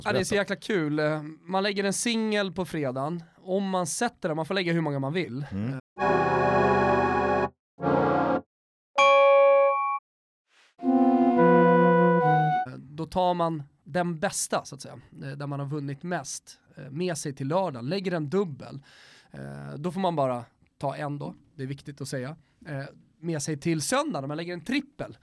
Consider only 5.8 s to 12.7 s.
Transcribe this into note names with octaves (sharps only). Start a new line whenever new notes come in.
E2 C3 G3 F#4 G#5
F2 G#2 D3 F3 A#3 C#4
C#5 G#5 C#6 D7
B3 C4 F4
F3 B4
D#3 F#5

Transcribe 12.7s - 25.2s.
eh, då tar man den bästa så att säga, där man har vunnit mest, med sig till lördagen, lägger en dubbel. Då får man bara ta en då, det är viktigt att säga, med sig till söndagen, när man lägger en trippel.